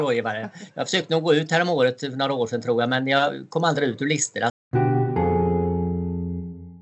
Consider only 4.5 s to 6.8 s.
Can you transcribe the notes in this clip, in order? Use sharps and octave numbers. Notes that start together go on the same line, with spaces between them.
B2 D3 F#4 G4
F2 G#4 A4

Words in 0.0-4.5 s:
rådgivare. Jag försökte nog gå ut här om året för några år sedan tror jag men jag kom aldrig ut ur listorna.